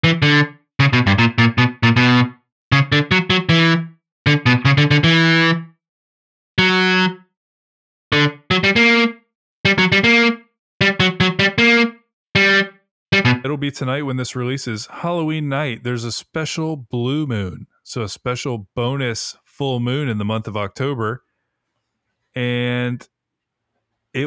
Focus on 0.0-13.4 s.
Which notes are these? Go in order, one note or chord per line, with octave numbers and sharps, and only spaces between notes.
E3
D3
C#3
B2
G2
A#2
A#2
B2
A#2
B2
C#3
D3
F#3
F#3
E3
D3
B2
C#3
D3
D3
E3
F#3
D3
F#3
G3
A#3
G3
F#3
G3
A#3
G3
F#3
F#3
G3
A#3
G3
G3
B2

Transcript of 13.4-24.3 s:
it'll be tonight when this releases. Halloween night, there's a special blue moon. So a special bonus full moon in the month of October. And it